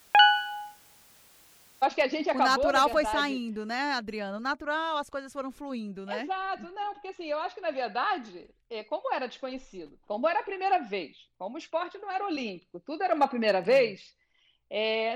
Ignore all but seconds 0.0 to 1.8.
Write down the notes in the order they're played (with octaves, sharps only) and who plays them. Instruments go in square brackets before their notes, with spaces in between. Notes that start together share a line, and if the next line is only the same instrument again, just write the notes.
[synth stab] G#5 F#6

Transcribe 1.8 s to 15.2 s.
acho que a gente acabou. O natural foi saindo, né, Adriano? O natural, as coisas foram fluindo, né? Exato, não, porque assim, eu acho que na verdade, é, como era desconhecido, como era a primeira vez, como o esporte não era olímpico, tudo era uma primeira vez, é,